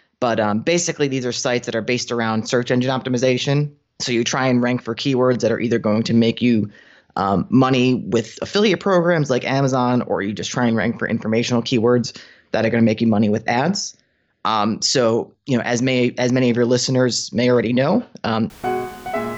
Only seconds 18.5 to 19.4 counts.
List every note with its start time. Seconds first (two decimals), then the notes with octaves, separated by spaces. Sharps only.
18.63 B2 G#3 F#5
19.06 F#5
19.13 A#2 G#3 E5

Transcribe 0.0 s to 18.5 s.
But um, basically, these are sites that are based around search engine optimization. So you try and rank for keywords that are either going to make you um, money with affiliate programs like Amazon, or you just try and rank for informational keywords that are going to make you money with ads. Um, so, you know, as may as many of your listeners may already know, um,